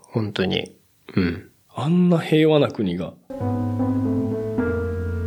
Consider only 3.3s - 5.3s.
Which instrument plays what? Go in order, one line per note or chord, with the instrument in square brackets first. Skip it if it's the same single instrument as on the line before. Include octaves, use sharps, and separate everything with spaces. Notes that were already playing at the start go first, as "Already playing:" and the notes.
Already playing: [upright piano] C4 C#4
[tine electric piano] G#2 [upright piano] B3
[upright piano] B3 [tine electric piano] C4
[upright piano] A3
[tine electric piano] A2
[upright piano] A3
[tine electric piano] F2 [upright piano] A#3
[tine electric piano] F2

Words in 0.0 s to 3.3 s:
本当に。うん。あんな平和な国が。